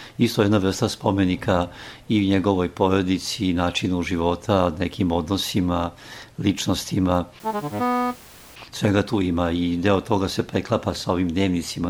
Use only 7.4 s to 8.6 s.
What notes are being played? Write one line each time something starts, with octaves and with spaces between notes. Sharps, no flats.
A3
G#3
D3
G#2
B3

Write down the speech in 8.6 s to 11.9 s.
svega tu ima i deo toga se preklapa sa ovim dnevnicima